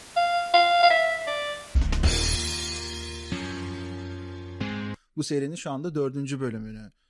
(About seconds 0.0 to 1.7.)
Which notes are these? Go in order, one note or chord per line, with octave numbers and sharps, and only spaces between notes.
F5
F5
F5
E5
D5